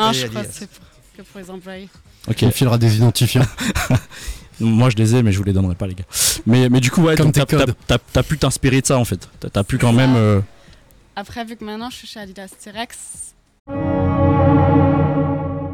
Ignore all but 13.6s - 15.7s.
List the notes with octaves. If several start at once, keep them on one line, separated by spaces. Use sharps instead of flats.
F1 F#2 D#3 C#4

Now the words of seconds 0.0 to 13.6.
Non, employés je crois que Adidas. c'est pour- que pour les employés. Ok. On filera des identifiants. Moi je les ai mais je vous les donnerai pas les gars. Mais, mais du coup ouais, t'as, tes codes. t'as- t'as- t'as pu t'inspirer de ça en fait. T'as, t'as pu quand même... euh, Après, vu que maintenant je suis chez Adidas T-Rex,